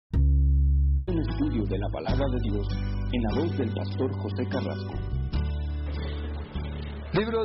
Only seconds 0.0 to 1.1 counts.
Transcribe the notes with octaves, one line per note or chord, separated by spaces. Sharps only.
C#2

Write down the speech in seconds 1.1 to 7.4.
un estudio de la palabra de Dios en la voz del pastor José Carrasco. Libro